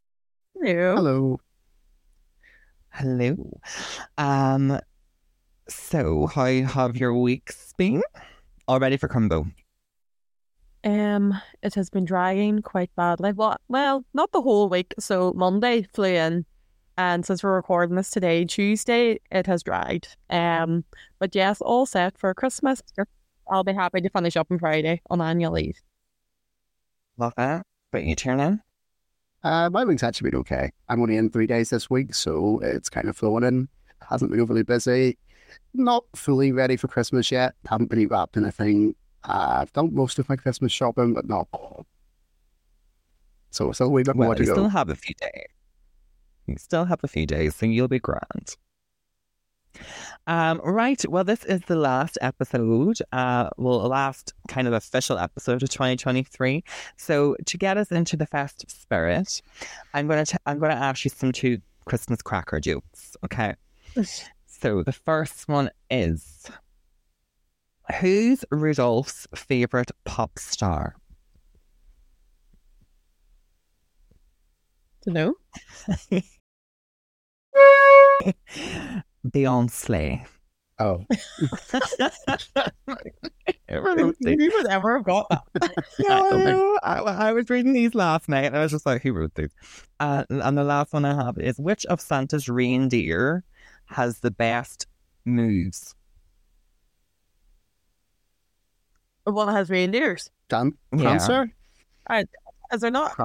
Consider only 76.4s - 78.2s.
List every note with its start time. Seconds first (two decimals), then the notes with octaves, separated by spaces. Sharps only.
77.56 C#5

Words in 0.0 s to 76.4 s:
Hello. Hello. Hello. Um, so, how have your weeks been? All ready for combo? Um, it has been dragging quite badly. Well, well, not the whole week. So Monday flew in, and since we're recording this today, Tuesday, it has dragged. Um, but yes, all set for Christmas. I'll be happy to finish up on Friday on annual leave. Love that. But you, Tiernan? Uh, my week's actually been okay. I'm only in three days this week, so it's kind of flowing in. Hasn't been overly busy. Not fully ready for Christmas yet. Haven't really wrapped anything. Uh, I've done most of my Christmas shopping, but not all. So still a wee bit Well, more to you go. still have a few days. You still have a few days, so you'll be grand. Um, right. Well, this is the last episode, uh, well, last kind of official episode of 2023. So to get us into the festive spirit, I'm gonna t- I'm gonna ask you some two Christmas cracker jokes. Okay. So the first one is, who's Rudolph's favorite pop star? To know?